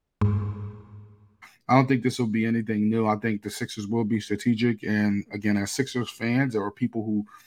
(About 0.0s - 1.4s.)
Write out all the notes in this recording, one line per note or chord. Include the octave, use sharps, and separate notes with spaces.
G#2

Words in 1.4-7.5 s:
I don't think this will be anything new. I think the Sixers will be strategic. And again, as Sixers fans or people who,